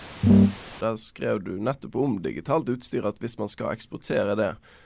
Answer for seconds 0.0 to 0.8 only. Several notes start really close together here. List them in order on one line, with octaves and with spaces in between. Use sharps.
G2 A#3 G3